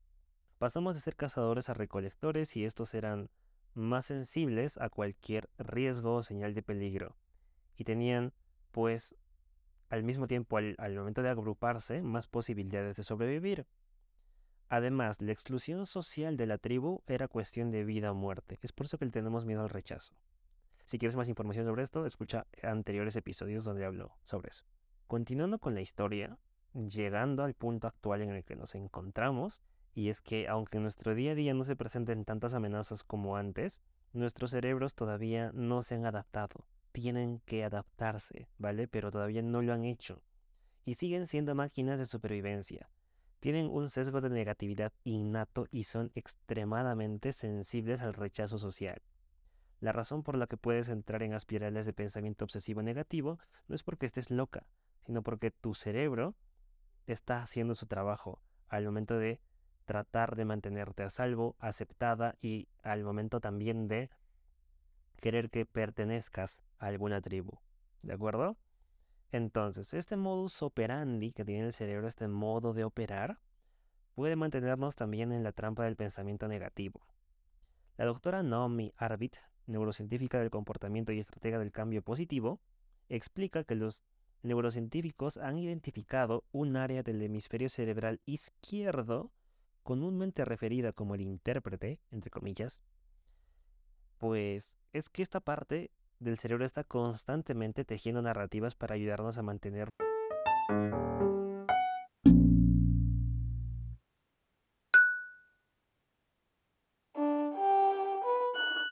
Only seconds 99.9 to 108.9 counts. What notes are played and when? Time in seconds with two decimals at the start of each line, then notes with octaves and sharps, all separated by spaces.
100.00 A4
100.30 D#5
100.46 A5
100.69 G#2
100.92 D#1
101.20 G3
101.69 F#5
102.26 A#1 F3 B3 C#4
104.94 F#6
107.16 D4
107.56 G4 G5
108.24 B4
108.56 F#6